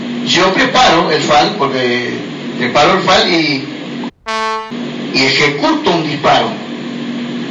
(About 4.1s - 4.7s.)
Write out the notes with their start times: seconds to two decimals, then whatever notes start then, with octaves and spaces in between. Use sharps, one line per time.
4.27 A3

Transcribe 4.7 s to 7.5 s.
ejecuto un disparo.